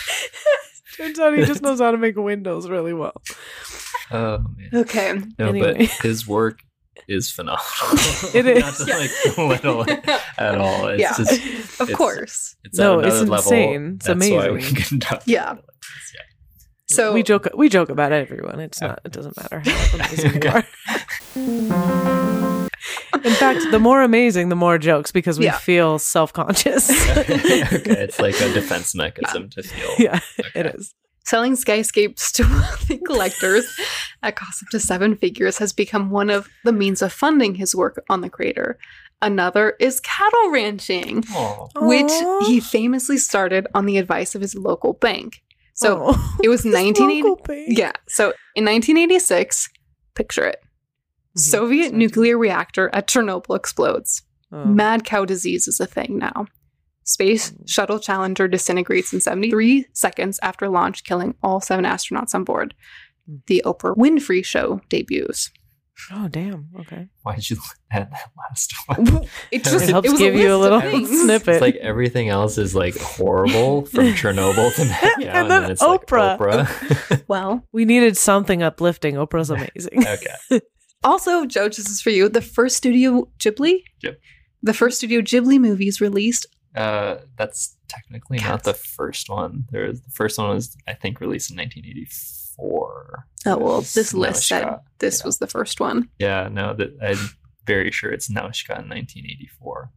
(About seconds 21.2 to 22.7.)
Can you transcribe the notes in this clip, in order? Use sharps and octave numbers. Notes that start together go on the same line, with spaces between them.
C4
A#3
A3
F3 F#3
C4
C4
A3
C4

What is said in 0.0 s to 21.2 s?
Turns out he just knows how to make windows really well. Oh man. okay. No, Anyway. but his work is phenomenal. it is Not is. to, like belittle it at all. It's Yeah. just Of It's- course. it's No, it's another level. insane. It's That's why we amazing. conduct Yeah. it like yeah. So we joke we joke about everyone. It's not it doesn't matter how amazing you are.